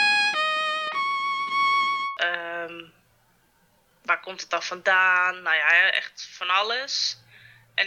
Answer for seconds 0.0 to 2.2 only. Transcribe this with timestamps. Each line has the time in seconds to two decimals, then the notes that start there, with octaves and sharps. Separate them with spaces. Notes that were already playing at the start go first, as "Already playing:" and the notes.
Already playing: G#5
0.36 D#5
0.94 C#6
1.51 C#6